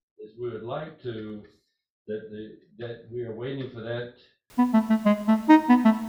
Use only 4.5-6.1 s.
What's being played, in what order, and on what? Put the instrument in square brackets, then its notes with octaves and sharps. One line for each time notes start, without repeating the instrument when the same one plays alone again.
[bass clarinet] B3
A3
A3
G#3
A3
D#4
B3
A3